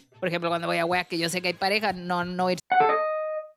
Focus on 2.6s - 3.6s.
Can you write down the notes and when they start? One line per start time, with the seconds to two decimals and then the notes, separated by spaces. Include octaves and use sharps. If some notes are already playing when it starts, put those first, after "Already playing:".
2.72 F#5
2.80 A4
2.89 D#5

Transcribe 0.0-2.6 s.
Por ejemplo, cuando voy a weas que yo sé que hay pareja, no, no ir